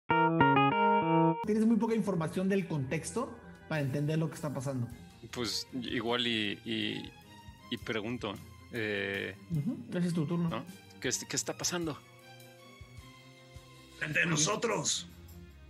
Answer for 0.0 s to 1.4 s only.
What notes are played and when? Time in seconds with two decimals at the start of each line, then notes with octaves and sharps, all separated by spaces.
0.10 E3 A#4
0.41 C#3 A#4
0.56 G#4
0.71 G#3 A#4
1.02 E3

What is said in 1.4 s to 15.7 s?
tienes muy poca información del contexto para entender lo que está pasando. Pues igual y, y, y pregunto. Eh, Ese es tu turno. ¿no? ¿Qué, es- ¿Qué está pasando? A nosotros.